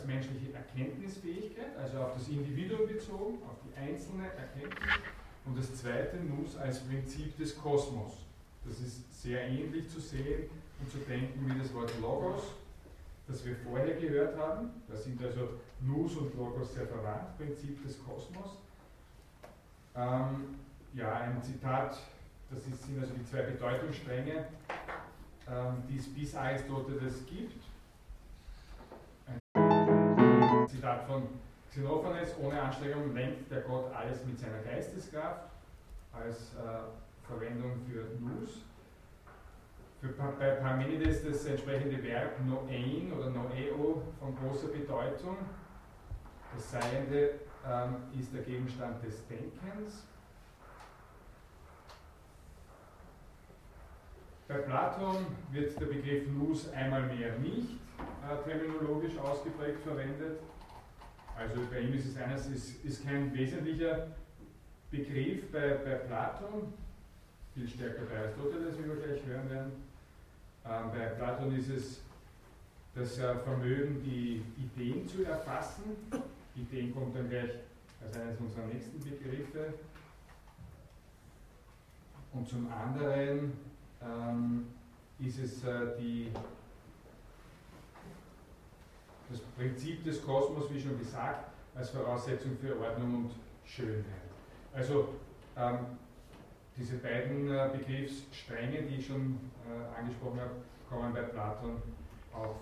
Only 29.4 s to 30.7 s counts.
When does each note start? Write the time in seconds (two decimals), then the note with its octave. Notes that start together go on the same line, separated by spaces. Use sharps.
29.55 G#2 E3 G#3 B5
29.71 A5
29.86 G#2 E3 G#3
30.17 C#2 B2 A3
30.42 A5
30.48 B2 A3 B5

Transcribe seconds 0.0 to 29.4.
menschliche Erkenntnisfähigkeit, also auf das Individuum bezogen, auf die einzelne Erkenntnis. Und das zweite Nus als Prinzip des Kosmos. Das ist sehr ähnlich zu sehen und zu denken wie das Wort Logos, das wir vorher gehört haben. Da sind also Nus und Logos sehr verwandt, Prinzip des Kosmos. Ähm, ja, ein Zitat, das ist, sind also die zwei Bedeutungsstränge ähm, die es bis Aristoteles gibt. Ein